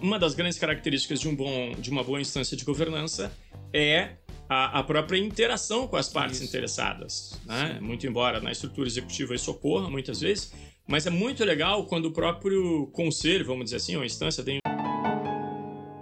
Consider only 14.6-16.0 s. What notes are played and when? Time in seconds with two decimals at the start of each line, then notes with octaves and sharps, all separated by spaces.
14.65 D3 A3 F#5 A5
14.79 A5
14.84 G#5 B5
15.04 D3 G#3 F#5 A5
15.25 G#5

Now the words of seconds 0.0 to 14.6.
uma das grandes características de, um bom, de uma boa instância de governança é a, a própria interação com as partes isso. interessadas. Né? Muito embora na estrutura executiva isso ocorra muitas vezes, mas é muito legal quando o próprio conselho, vamos dizer assim, ou instância, deem